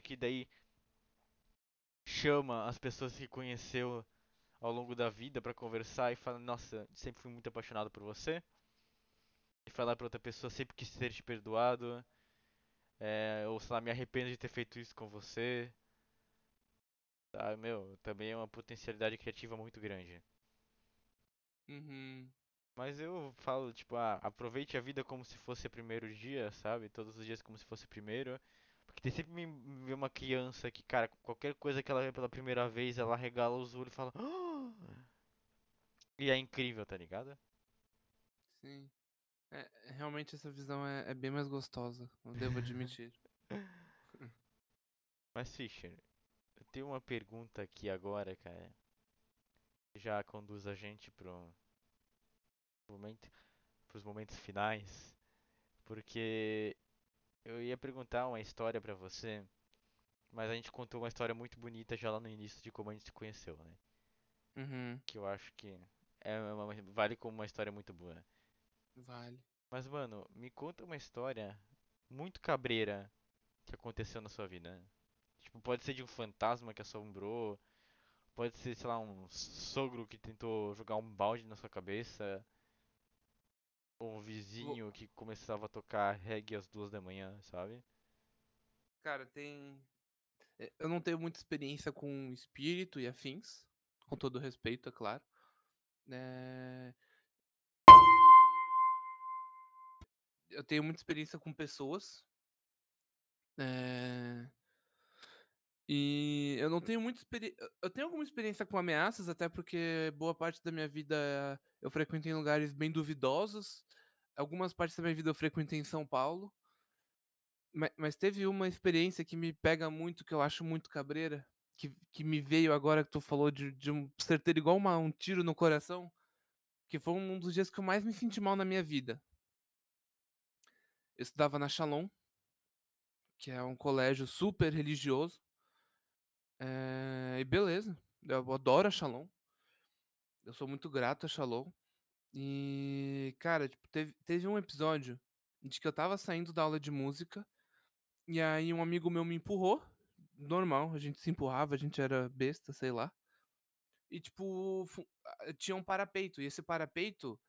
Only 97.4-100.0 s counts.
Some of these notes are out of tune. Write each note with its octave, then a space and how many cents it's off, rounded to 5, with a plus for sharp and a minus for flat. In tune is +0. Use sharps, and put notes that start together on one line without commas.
C6 -15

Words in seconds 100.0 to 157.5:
Eu tenho muita experiência com pessoas. é, E eu não tenho muita experiência. Eu tenho alguma experiência com ameaças, até porque boa parte da minha vida eu frequentei lugares bem duvidosos. Algumas partes da minha vida eu frequentei em São Paulo. Ma- Mas teve uma experiência que me pega muito, que eu acho muito cabreira, que, que me veio agora que tu falou de, de um ser ter igual uma- um tiro no coração, que foi um dos dias que eu mais me senti mal na minha vida. Eu estudava na Shalom, que é um colégio super religioso. eh, e beleza, eu adoro a Shalom. Eu sou muito grato a Shalom. E, cara, tipo, teve, teve um episódio de que eu tava saindo da aula de música. E aí um amigo meu me empurrou. Normal, a gente se empurrava, a gente era besta, sei lá. E tipo, tinha um parapeito. E esse parapeito